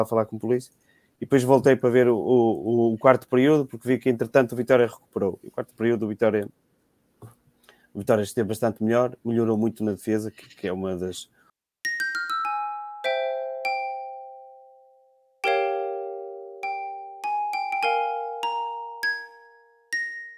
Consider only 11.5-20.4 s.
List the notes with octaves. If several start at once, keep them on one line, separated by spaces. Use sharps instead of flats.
A#6
G6
F6
E6
G#5
C5 E5 G5
G5
G4 A#4 C#5 F5 G5
G5
G#5
G5
G5
A#4 F5 G#5
A#5
G#6
A#6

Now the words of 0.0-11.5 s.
a falar com a polícia. E depois voltei para ver o, o, o, quarto período, porque vi que entretanto o Vitória recuperou. E o quarto período o Vitória, o Vitória esteve bastante melhor, melhorou muito na defesa, que, que é uma das,